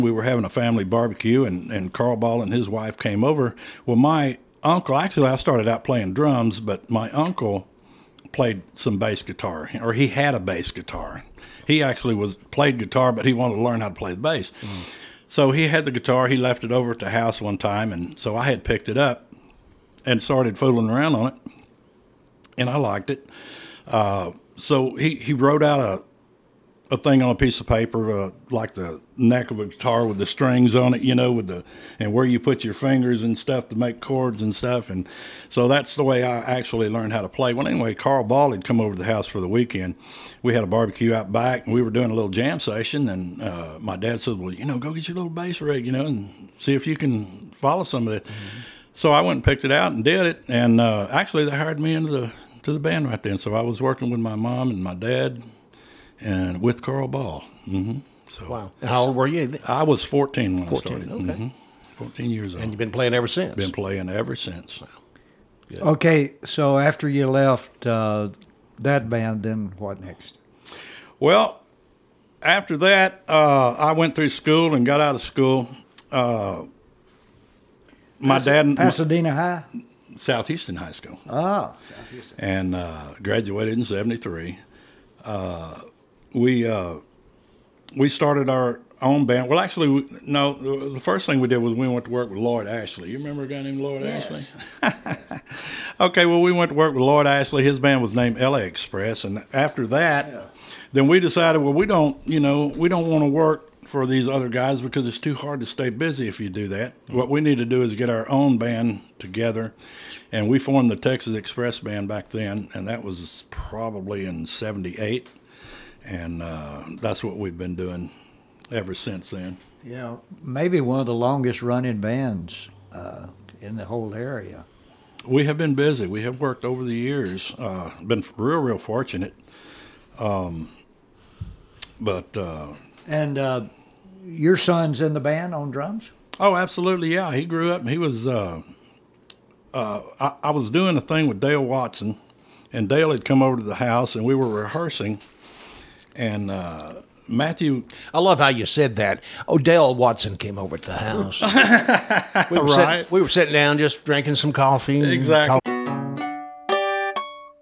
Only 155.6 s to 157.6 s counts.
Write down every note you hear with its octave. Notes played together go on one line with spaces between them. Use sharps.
B3 F#4
A#2 C#3
D4 F#5
G4 D5
C#6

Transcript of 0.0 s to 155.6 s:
We were having a family barbecue, and, and Carl Ball and his wife came over. Well, my uncle, actually, I started out playing drums, but my uncle played some bass guitar, or he had a bass guitar. He actually was played guitar, but he wanted to learn how to play the bass. So he had the guitar. He left it over at the house one time, and so I had picked it up and started fooling around on it, and I liked it. Uh, so he, he wrote out a a thing on a piece of paper, uh, like the neck of a guitar with the strings on it, you know, with the and where you put your fingers and stuff to make chords and stuff. And so that's the way I actually learned how to play. Well, anyway, Carl Ball had come over to the house for the weekend. We had a barbecue out back, and we were doing a little jam session. And uh, my dad said, "Well, you know, go get your little bass rig, you know, and see if you can follow some of it." So I went and picked it out and did it. And uh, actually, they hired me into the to the band right then. So I was working with my mom and my dad, and with Carl Ball. hmm So Wow. And how old were you? I was 14 when 14, I started. okay. Mhm. 14 years old. And you've been playing ever since. been playing ever since. Okay, so after you left uh, that band, then what next? Well, after that, uh, I went through school and got out of school. Uh, my dad, my- Pasadena High. Southeastern High School, Oh, and uh, graduated in '73. Uh, we uh, we started our own band. Well, actually, we, no. The the first thing we did was we went to work with Lloyd Ashley. You remember a guy named Lloyd Ashley? okay, well, we went to work with Lloyd Ashley. His band was named LA Express, and after that, then we decided, well, we don't, you know, we don't want to work for these other guys because it's too hard to stay busy if you do that. What we need to do is get our own band together, and we formed the Texas Express Band back then, and that was probably in '78, and uh, that's what we've been doing ever since then. you know, maybe one of the longest running bands uh, in the whole area. We have been busy. We have worked over the years. Uh, been real, real fortunate. Um, but uh, And uh, your son's in the band on drums? oh, absolutely, yeah. He grew up. He was. Uh, uh, I, I was doing a thing with Dale Watson, and Dale had come over to the house, and we were rehearsing. And uh, Matthew, I love how you said that. Odell Watson came over to the house. we, were sitting, we were sitting down, just drinking some coffee, and Exactly.